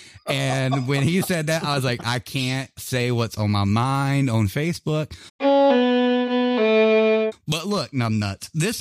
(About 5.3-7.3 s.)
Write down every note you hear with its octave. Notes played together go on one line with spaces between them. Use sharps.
C#4
B3
B3
A3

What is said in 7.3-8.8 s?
But look, numbnuts, this